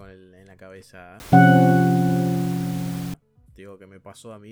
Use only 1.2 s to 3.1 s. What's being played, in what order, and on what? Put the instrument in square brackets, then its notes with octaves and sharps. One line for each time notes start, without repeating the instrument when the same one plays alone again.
[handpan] C3 F3 C#4 F#5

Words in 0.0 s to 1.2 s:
en, el- en la cabeza.